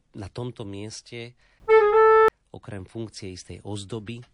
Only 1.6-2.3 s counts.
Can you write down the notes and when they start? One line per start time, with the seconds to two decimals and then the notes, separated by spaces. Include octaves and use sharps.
1.69 A4
1.81 G#4
1.93 A4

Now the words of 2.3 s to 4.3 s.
okrem funkcie istej ozdoby